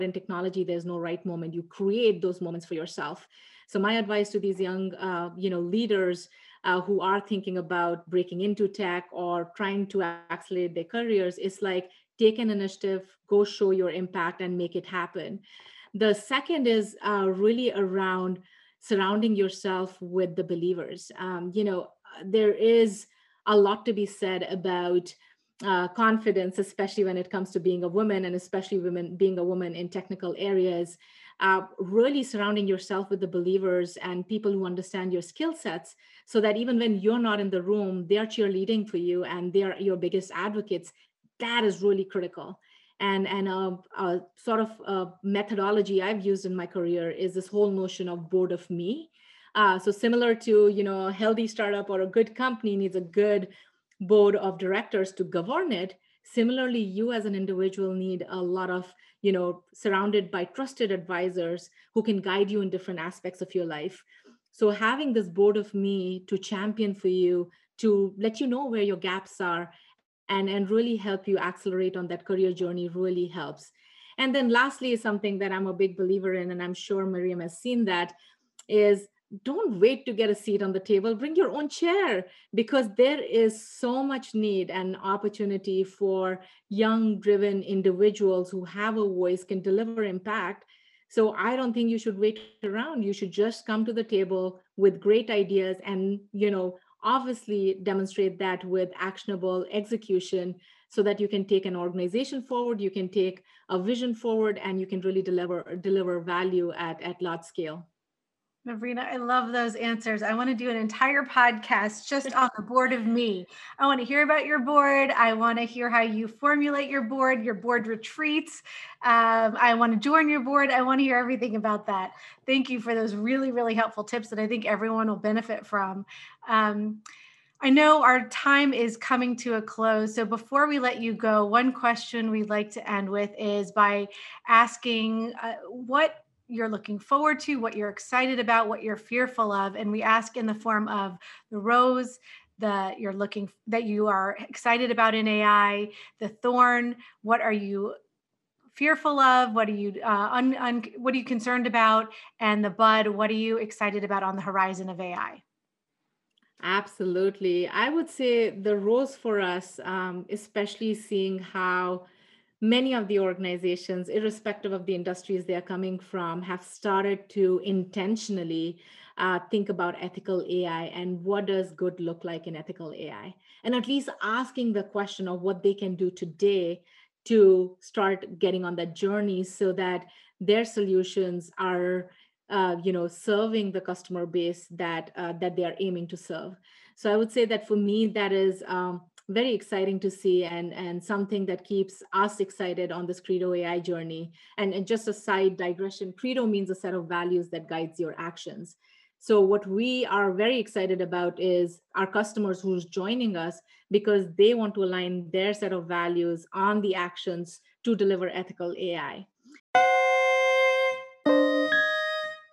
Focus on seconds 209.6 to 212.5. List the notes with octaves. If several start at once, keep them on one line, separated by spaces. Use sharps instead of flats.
C5 F#5
D4 C5 D#5
G#6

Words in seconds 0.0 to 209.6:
In technology, there's no right moment. You create those moments for yourself. So my advice to these young, uh, you know, leaders uh, who are thinking about breaking into tech or trying to accelerate their careers is like take an initiative, go show your impact, and make it happen. The second is uh, really around surrounding yourself with the believers. Um, you know, there is a lot to be said about uh, confidence, especially when it comes to being a woman, and especially women being a woman in technical areas. Uh, really surrounding yourself with the believers and people who understand your skill sets, so that even when you're not in the room, they're cheerleading for you and they're your biggest advocates. That is really critical. And and a, a sort of a methodology I've used in my career is this whole notion of board of me uh, so similar to you know a healthy startup or a good company needs a good board of directors to govern it. Similarly, you as an individual need a lot of you know surrounded by trusted advisors who can guide you in different aspects of your life. So having this board of me to champion for you to let you know where your gaps are and and really help you accelerate on that career journey really helps and then lastly is something that i'm a big believer in and i'm sure miriam has seen that is don't wait to get a seat on the table. Bring your own chair because there is so much need and opportunity for young driven individuals who have a voice can deliver impact. So i don't think you should wait around. You should just come to the table with great ideas and you know obviously demonstrate that with actionable execution so that you can take an organization forward you can take a vision forward and you can really deliver deliver value at at large scale Navrina, I love those answers. I want to do an entire podcast just on the board of me. I want to hear about your board. I want to hear how you formulate your board, your board retreats. Um, I want to join your board. I want to hear everything about that. Thank you for those really, really helpful tips that I think everyone will benefit from. Um, I know our time is coming to a close. So before we let you go, one question we'd like to end with is by asking uh, what you're looking forward to, what you're excited about, what you're fearful of. And we ask in the form of the rose, that you're looking that you are excited about in AI, the thorn, what are you fearful of? What are you uh, un, un, what are you concerned about? And the bud, what are you excited about on the horizon of AI? Absolutely. I would say the rose for us, um, especially seeing how many of the organizations, irrespective of the industries they're coming from, have started to intentionally uh, think about ethical AI and what does good look like in ethical AI, and at least asking the question of what they can do today to start getting on that journey so that their solutions are uh, you know serving the customer base that uh, that they are aiming to serve. So I would say that for me, that is um, very exciting to see and, and something that keeps us excited on this Credo AI journey. And, and just a side digression, Credo means a set of values that guides your actions. So what we are very excited about is our customers who's joining us because they want to align their set of values on the actions to deliver ethical AI.